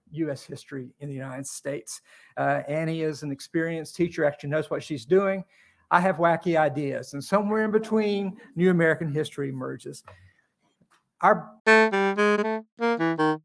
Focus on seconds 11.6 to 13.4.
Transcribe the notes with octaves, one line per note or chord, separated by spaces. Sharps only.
A3
G3
G#3
G#3
A3
A#3
E3
D#3